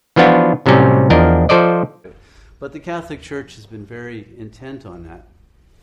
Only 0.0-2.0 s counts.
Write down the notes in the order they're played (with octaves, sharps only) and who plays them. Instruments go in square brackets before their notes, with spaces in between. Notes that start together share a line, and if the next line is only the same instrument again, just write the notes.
[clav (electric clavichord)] E3 F3 B3 D4 F4 F#4
A2 C3 F#3 G3 C#4
E2 F3 D4 A#4 D#5
F3 A4 C5 D5 D#5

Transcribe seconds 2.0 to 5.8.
it. But the Catholic Church has been very intent on that.